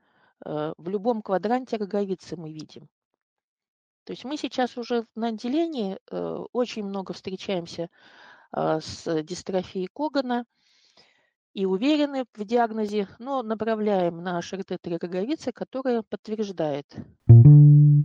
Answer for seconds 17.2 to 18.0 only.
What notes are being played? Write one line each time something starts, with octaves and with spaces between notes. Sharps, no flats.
A#2
D3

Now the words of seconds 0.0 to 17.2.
Э, в любом квадранте роговицы мы видим. То есть мы сейчас уже на отделении э, очень много встречаемся с дистрофией Когана и уверены в диагнозе, но направляем на РТ-3 роговицы, которая подтверждает